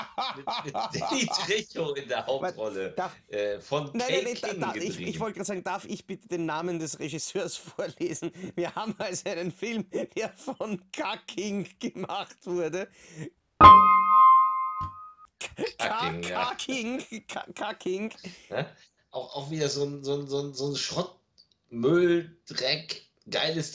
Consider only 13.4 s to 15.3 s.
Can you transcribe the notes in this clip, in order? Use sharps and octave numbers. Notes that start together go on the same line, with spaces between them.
C6 D#6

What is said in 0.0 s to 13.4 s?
mit, mit Danny Trejo in der Hauptrolle darf, äh, von nein, nein, nein, King da, ich, ich wollte gerade sagen, darf ich bitte den Namen des Regisseurs vorlesen? Wir haben also einen Film, der von K-King gemacht wurde.